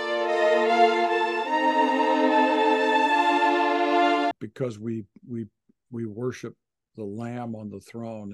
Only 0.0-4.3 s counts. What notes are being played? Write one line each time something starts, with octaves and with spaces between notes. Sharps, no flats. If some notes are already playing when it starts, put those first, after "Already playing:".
Already playing: A#3 F4 A4 D5
D#5
F5
A5
C4 D#4 A4 A#5
A5
D4 F4 A4
F5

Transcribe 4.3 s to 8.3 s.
because we we we worship the lamb on the throne